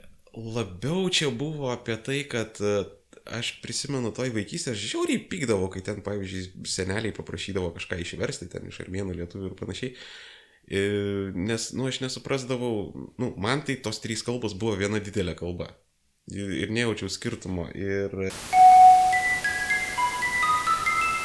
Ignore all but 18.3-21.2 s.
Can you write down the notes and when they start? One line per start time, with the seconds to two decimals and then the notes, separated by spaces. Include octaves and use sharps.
18.53 F#5
18.72 F#5
19.13 B6
19.44 G#6
19.70 C7
19.98 B5
20.22 B6
20.43 D#6
20.67 E6
20.86 C7
21.01 E7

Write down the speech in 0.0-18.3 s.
labiau čia buvo apie tai, kad aš prisimenu toj vaikystėje, aš žiauriai pykdavau, kai ten, pavyzdžiui, seneliai paprašydavo kažką išversti ten iš armėnų lietuvių ir panašiai. Nes, nu, aš nesuprasdavau, nu, man tai tos trys kalbos buvo viena didelė kalba. Ir nejaučiau skirtumo. Ir